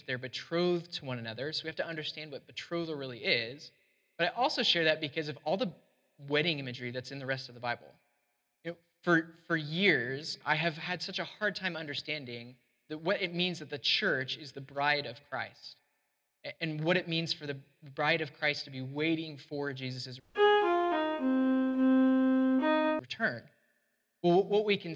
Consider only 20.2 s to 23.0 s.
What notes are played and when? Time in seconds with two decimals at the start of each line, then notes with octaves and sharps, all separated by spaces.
20.36 G#4
20.64 F4
20.92 D#4
21.21 C4
21.77 C4
22.61 D#4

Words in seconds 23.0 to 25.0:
return. Well, what we can